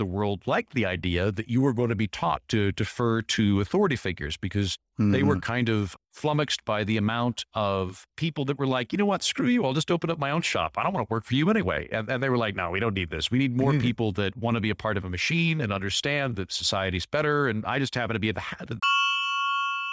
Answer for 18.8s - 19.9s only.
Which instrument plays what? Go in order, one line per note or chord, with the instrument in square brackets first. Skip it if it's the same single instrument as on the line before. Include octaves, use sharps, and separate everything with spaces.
[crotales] C#6 F6 E7 F#7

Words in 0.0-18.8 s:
the world liked the idea that you were going to be taught to defer to authority figures because they were mm-hmm. kind of flummoxed by the amount of people that were like, you know what, screw you, I'll just open up my own shop. I don't want to work for you anyway. And, and they were like, no, we don't need this. We need more mm-hmm. people that want to be a part of a machine and understand that society's better. And I just happen to be at the, at